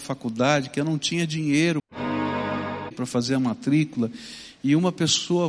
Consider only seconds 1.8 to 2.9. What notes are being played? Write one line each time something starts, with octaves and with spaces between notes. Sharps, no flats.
G1 C#3 G#3 A3 B3 D#4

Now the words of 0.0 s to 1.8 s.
faculdade, que eu não tinha dinheiro